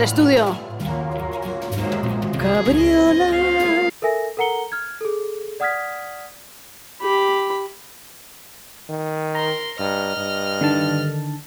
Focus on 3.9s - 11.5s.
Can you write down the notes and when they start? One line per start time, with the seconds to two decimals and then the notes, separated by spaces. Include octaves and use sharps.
4.02 A4 A#4 E5 G#5 A#6
4.37 A4 A#4 F#5 A#5 C#7 G7
4.72 F6 G#6
5.01 G#4 A4
5.60 D5 F#5 D#6 F6 G#6 B6
7.01 G4 B5
8.89 D#3
9.35 A#4 A#5 C6
9.80 G2 D#5 F6
10.17 G2
10.61 D3 D#3 A5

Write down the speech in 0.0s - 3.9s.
estudio. Cabriola,